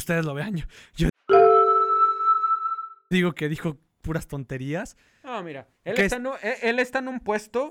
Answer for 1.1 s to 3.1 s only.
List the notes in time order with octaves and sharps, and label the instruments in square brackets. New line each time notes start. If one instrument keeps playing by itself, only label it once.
[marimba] G4 A4 F5 [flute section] E6